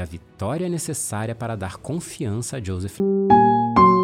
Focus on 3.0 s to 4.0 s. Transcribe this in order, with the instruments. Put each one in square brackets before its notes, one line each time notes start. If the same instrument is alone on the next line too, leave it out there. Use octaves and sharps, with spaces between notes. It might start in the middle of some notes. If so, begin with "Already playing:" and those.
Already playing: [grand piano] G3
A#2 G#5
F#3 C6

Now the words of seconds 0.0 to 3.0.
vitória necessária para dar confiança a Joseph